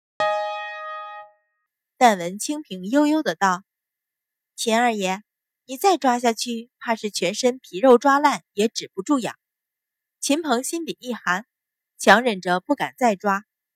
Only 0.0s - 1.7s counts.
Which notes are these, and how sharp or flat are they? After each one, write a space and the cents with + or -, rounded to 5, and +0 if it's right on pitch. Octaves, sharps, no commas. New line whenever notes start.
D#5 +0 G#5 +0